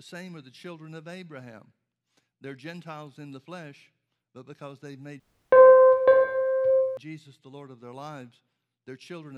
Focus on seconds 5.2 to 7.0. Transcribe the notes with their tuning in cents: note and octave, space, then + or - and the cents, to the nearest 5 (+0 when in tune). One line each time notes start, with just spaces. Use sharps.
C5 -15
C5 +10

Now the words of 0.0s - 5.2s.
same are the children of Abraham. They're Gentiles in the flesh, but because they've made